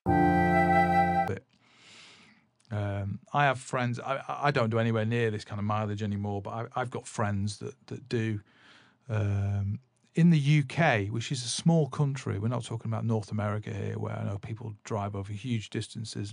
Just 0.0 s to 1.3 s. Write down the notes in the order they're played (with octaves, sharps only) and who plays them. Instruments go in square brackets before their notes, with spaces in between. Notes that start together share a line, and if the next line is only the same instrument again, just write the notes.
[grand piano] F2 D3 F3 [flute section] E5 G5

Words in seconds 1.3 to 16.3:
it. Um, I have friends. I, I, don't do anywhere near this kind of mileage anymore, but I, have got friends that that do. Um, in the UK, which is a small country, we're not talking about North America here, where I know people drive over huge distances